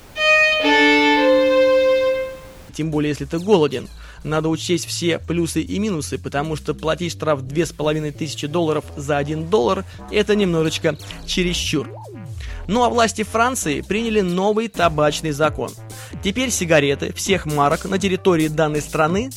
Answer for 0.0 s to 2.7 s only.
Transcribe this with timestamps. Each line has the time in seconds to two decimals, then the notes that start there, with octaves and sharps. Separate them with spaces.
0.17 D#5
0.61 D4 A4
1.20 C5